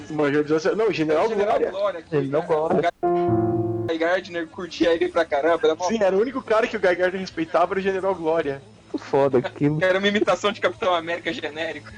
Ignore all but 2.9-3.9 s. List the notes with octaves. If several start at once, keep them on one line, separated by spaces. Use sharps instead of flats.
F3 F4
A2
A2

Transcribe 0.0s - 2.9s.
Major de- Não, o General, É General Glória. Glória. que General o Glória.